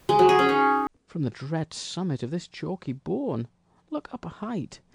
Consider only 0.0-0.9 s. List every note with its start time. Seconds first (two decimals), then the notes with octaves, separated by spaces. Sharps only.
0.09 G#3
0.19 F#3
0.29 G#4
0.39 C#4
0.49 D#4